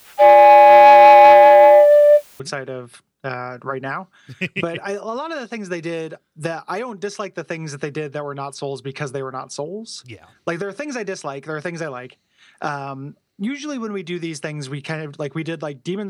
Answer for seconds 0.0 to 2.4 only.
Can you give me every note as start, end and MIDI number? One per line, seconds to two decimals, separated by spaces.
0.19 2.15 74
0.19 1.77 80